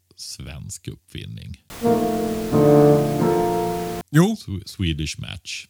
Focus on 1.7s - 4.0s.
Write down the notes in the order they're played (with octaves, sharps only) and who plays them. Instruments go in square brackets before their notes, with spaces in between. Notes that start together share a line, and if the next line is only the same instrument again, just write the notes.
[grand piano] A#2 F3 A3 D#4 [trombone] A#3
[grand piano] A#2 F3 A3 D#4 [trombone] D3
[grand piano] F3 A#3 F4 A4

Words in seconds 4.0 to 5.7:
Jo. Sw- Swedish Match.